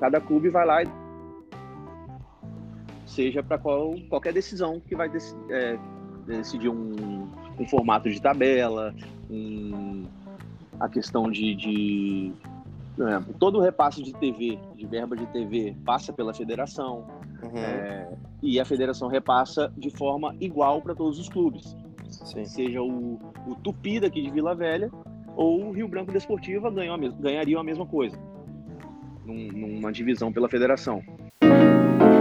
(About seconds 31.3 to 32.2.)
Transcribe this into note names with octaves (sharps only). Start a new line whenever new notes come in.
C3 F#3 A#3 D#4
C#4
D#4
A3 C4 D#4 F4 F#4 A4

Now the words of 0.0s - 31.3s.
Cada clube vai lá e seja para qual, qualquer decisão que vai deci- é, decidir um, um formato de tabela, um, a questão de, de exemplo, todo o repasse de TV, de verba de TV, passa pela federação Uhum. é, e a federação repassa de forma igual para todos os clubes Sim. seja o, o Tupi daqui de Vila Velha ou o Rio Branco Desportiva ganhou ganhariam a mesma coisa num- numa divisão pela federação.